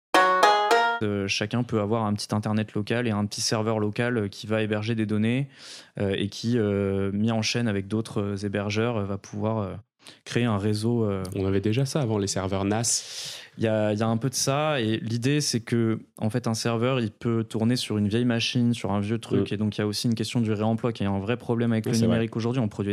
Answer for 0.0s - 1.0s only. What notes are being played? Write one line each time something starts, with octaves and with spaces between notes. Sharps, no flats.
F#3 F#4
G#3 G#4
A#3 A#4